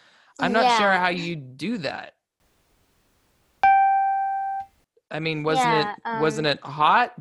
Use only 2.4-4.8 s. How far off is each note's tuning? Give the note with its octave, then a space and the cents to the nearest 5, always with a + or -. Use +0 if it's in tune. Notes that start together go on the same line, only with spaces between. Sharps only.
G5 -5